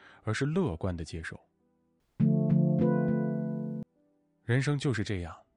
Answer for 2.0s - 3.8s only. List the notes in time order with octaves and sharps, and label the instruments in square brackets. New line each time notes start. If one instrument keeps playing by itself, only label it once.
[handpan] D3 F3 A3
D3 F3 A3
A3 C4 F4 B4
A3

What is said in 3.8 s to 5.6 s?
人生就是这样，